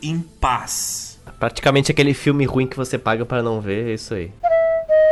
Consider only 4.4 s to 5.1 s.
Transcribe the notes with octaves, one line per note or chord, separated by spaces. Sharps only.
F5
E5
D#5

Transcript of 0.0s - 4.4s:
em paz. Praticamente aquele filme ruim que você paga para não ver, é isso aí.